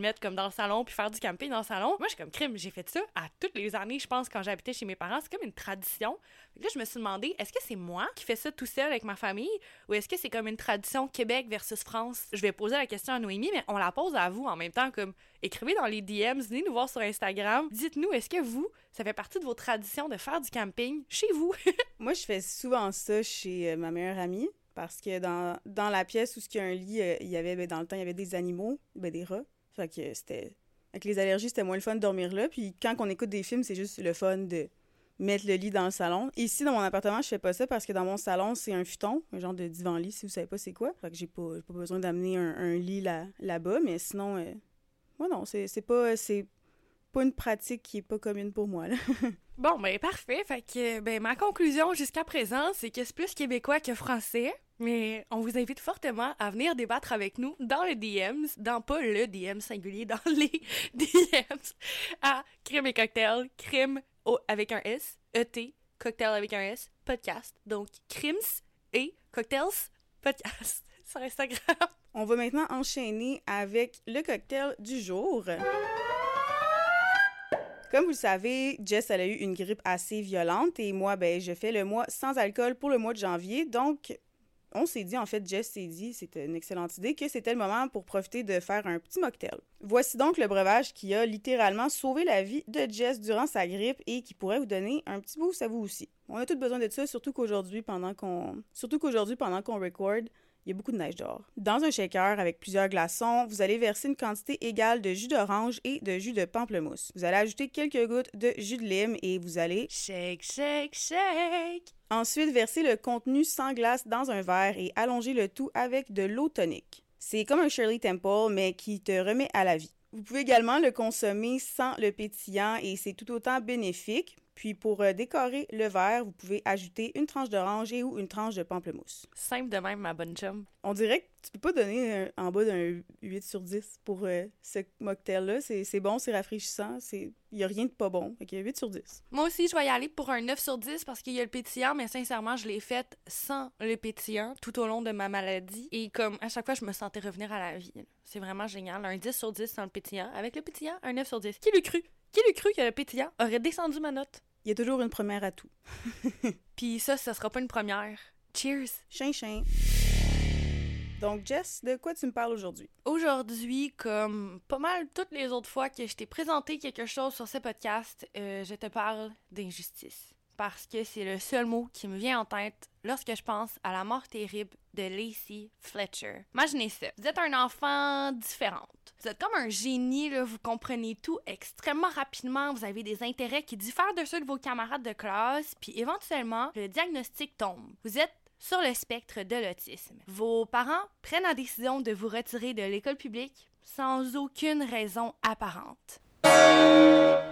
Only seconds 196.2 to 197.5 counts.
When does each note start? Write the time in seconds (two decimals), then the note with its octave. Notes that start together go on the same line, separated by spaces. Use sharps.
196.44 D#2 C#4 D#4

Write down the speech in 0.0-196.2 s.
mettre comme dans le salon puis faire du camping dans le salon. Moi, je suis comme crime, j'ai fait ça à toutes les années, je pense, quand j'habitais chez mes parents. C'est comme une tradition. là, je me suis demandé, est-ce que c'est moi qui fais ça tout seul avec ma famille ou est-ce que c'est comme une tradition Québec versus France? Je vais poser la question à Noémie, mais on la pose à vous en même temps, comme écrivez dans les DMs, venez nous voir sur Instagram. Dites-nous, est-ce que vous, ça fait partie de vos traditions de faire du camping chez vous? Moi, je fais souvent ça chez euh, ma meilleure amie parce que dans, dans la pièce où il y a un lit, euh, il y avait, ben, dans le temps, il y avait des animaux, ben, des rats. Fait que c'était... Avec les allergies, c'était moins le fun de dormir là. Puis quand on écoute des films, c'est juste le fun de mettre le lit dans le salon. Ici, dans mon appartement, je fais pas ça parce que dans mon salon, c'est un futon, un genre de divan-lit, si vous savez pas c'est quoi. Fait que j'ai pas, pas besoin d'amener un, lit là, là-bas, mais sinon, euh, moi non, c'est, pas... C'est pas une pratique qui est pas commune pour moi, bon, ben parfait. Fait que, ben ma conclusion jusqu'à présent, c'est que c'est plus québécois que français. Mais on vous invite fortement à venir débattre avec nous dans le DMs, dans pas le DM singulier, dans les DMs à Crime et Cocktail, Crime avec un S, E-T, Cocktail avec un S, podcast. Donc, Crims et Cocktails, podcast sur Instagram. On va maintenant enchaîner avec le cocktail du jour. Comme vous le savez, Jess, elle a eu une grippe assez violente et moi, ben, je fais le mois sans alcool pour le mois de janvier. Donc, on s'est dit, en fait, Jess s'est dit, c'était une excellente idée, que c'était le moment pour profiter de faire un petit mocktail. Voici donc le breuvage qui a littéralement sauvé la vie de Jess durant sa grippe et qui pourrait vous donner un petit boost à vous aussi. On a tout besoin de ça, surtout qu'aujourd'hui, pendant qu'on, surtout qu'aujourd'hui, pendant qu'on record, Il y a beaucoup de neige dehors. Dans un shaker avec plusieurs glaçons, vous allez verser une quantité égale de jus d'orange et de jus de pamplemousse. Vous allez ajouter quelques gouttes de jus de lime et vous allez shake, shake, shake. Ensuite, versez le contenu sans glace dans un verre et allongez le tout avec de l'eau tonique. C'est comme un Shirley Temple, mais qui te remet à la vie. Vous pouvez également le consommer sans le pétillant et c'est tout autant bénéfique. Puis pour euh, décorer le verre, vous pouvez ajouter une tranche d'orange et ou une tranche de pamplemousse. Simple de même, ma bonne chum. On dirait que tu peux pas donner en bas d'un 8 sur 10 pour euh, ce mocktail-là. C'est bon, c'est rafraîchissant, il y a rien de pas bon. Fait 8 sur 10. Moi aussi, je vais y aller pour un 9 sur 10 parce qu'il y a le pétillant, mais sincèrement, je l'ai fait sans le pétillant tout au long de ma maladie. Et comme à chaque fois, je me sentais revenir à la vie. C'est vraiment génial. Un 10 sur 10 sans le pétillant. Avec le pétillant, un 9 sur 10. Qui l'eût cru? Qui l'eût cru que le pétillant aurait descendu ma note? Il y a toujours une première à tout. Puis ça, ça sera pas une première. Cheers! Chien, chien. Donc, Jess, de quoi tu me parles aujourd'hui? Aujourd'hui, comme pas mal toutes les autres fois que je t'ai présenté quelque chose sur ce podcast, euh, je te parle d'injustice. Parce que c'est le seul mot qui me vient en tête lorsque je pense à la mort terrible de Lacey Fletcher. Imaginez ça. Vous êtes un enfant différent. Vous êtes comme un génie, vous comprenez tout extrêmement rapidement, vous avez des intérêts qui diffèrent de ceux de vos camarades de classe, puis éventuellement, le diagnostic tombe. Vous êtes sur le spectre de l'autisme. Vos parents prennent la décision de vous retirer de l'école publique sans aucune raison apparente.